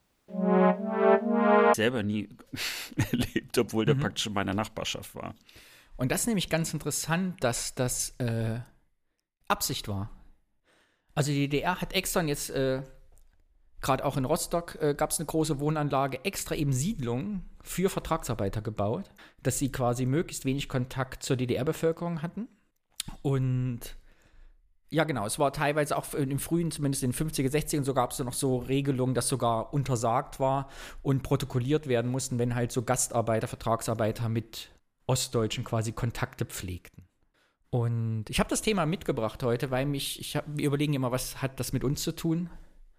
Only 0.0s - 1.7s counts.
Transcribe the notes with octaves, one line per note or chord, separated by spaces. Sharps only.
F#3 G#3
G3 A3
G#3 A#3